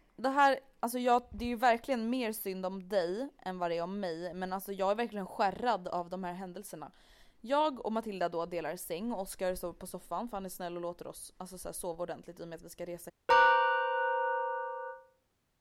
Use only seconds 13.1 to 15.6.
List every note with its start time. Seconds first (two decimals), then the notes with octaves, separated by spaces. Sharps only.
13.29 B4 C5 A#5 D6 F#6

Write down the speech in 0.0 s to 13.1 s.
det här, alltså jag, det är ju verkligen mer synd om dig än vad det är om mig men alltså jag är verkligen skärrad av de här händelserna. Jag och Matilda då delar säng och Oskar sover på soffan för han är snäll och låter oss alltså, så här, sova ordentligt i och med att vi ska resa